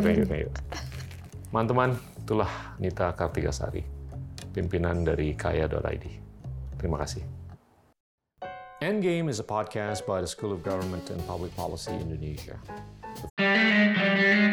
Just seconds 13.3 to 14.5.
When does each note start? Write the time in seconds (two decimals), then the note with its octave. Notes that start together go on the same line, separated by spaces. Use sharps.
13.39 G3
13.55 A3
13.71 G#3
13.97 F#3
14.00 G3
14.17 G3
14.32 G#3